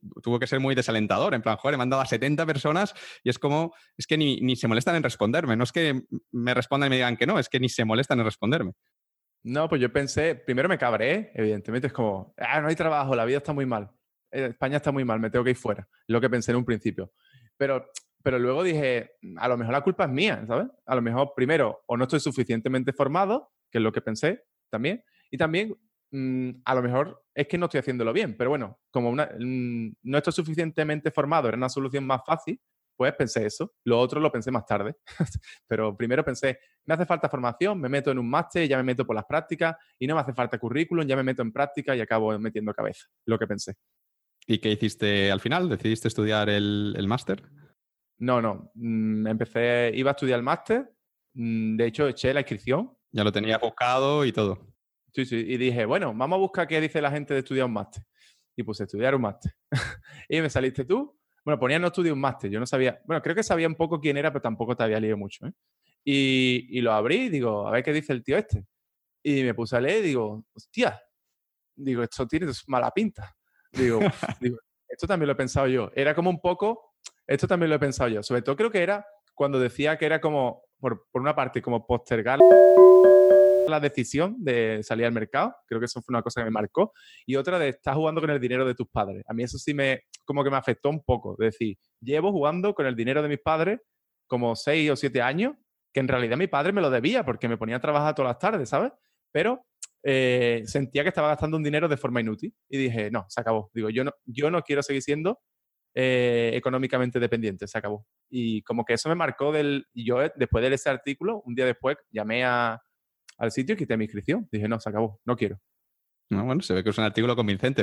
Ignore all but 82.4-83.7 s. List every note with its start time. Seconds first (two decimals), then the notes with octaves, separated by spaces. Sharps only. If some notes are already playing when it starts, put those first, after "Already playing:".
Already playing: F#4 E5
82.51 D5
82.77 F#4
83.04 D5
83.30 D5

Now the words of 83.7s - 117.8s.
la decisión de salir al mercado, creo que eso fue una cosa que me marcó, y otra de estar jugando con el dinero de tus padres. A mí eso sí me, como que me afectó un poco, es decir, llevo jugando con el dinero de mis padres como seis o siete años, que en realidad mi padre me lo debía porque me ponía a trabajar todas las tardes, ¿sabes? Pero eh, sentía que estaba gastando un dinero de forma inútil y dije, no, se acabó. Digo, yo no, yo no quiero seguir siendo eh, económicamente dependiente, se acabó. Y como que eso me marcó del... yo eh, después de ese artículo, un día después, llamé al sitio y quité mi inscripción. Dije, no, se acabó, no quiero. bueno, se ve que es un artículo convincente.